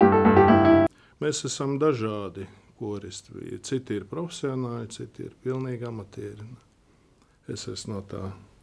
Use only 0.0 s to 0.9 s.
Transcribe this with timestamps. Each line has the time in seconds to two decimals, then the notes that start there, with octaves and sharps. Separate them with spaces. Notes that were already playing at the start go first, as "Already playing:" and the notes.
0.01 G2 G4
0.12 A4
0.25 G2 A4
0.37 G4
0.48 G2 E4
0.65 E4